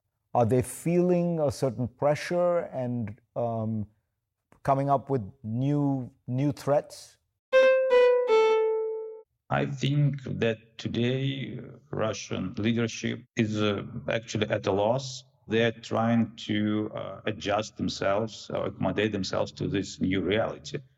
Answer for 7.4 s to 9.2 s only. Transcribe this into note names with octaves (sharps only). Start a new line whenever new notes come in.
C5
B4
A4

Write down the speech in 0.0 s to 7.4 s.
Are they feeling a certain pressure and um, coming up with new new threats?